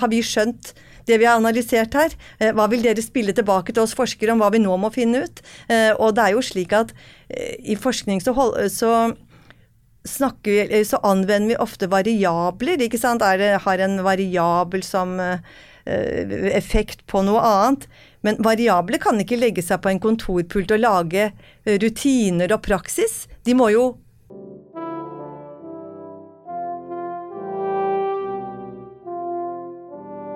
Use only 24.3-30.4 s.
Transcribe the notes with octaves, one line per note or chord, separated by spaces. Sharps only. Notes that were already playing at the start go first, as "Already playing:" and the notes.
Already playing: D2 C3 G3
D2 D3 F3 E4
D4
G2 E3 G3 E4
F2 C3 F3 F4
F4
A2 E3 G3 G4
C2 B2 G3
F2 C3 F3 F4
E2 B2 G3 D4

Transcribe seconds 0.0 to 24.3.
Har vi skjønt det vi har analysert her. Eh, hva vil dere spille tilbake til oss forskere om hva vi nå må finne ut? Eh, og det er jo slik at eh, i forskning så, hold, så vi, så anvender vi ofte variabler. ikke sant? Det, har en variabel som effekt på noe annet. Men variabler kan ikke legge seg på en kontorpult og lage rutiner og praksis. De må jo